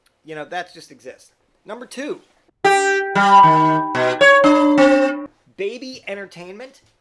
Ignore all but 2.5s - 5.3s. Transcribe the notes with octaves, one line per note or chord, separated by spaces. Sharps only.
G4
G3
D#3
B2
C#5
D4
C4